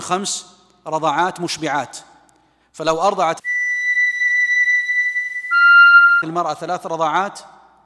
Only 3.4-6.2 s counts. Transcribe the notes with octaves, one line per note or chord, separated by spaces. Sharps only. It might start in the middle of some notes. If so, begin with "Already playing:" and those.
B6
F6